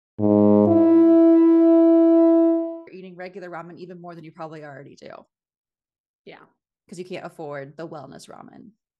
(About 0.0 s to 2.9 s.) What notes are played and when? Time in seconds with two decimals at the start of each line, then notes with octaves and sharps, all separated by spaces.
0.19 G#2
0.67 E4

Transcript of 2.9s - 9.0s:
eating regular ramen even more than you probably already do. Yeah. Because you can't afford the wellness ramen.